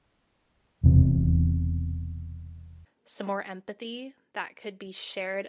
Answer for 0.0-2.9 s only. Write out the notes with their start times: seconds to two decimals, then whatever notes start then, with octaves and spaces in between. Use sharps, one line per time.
0.83 E1 E2 C3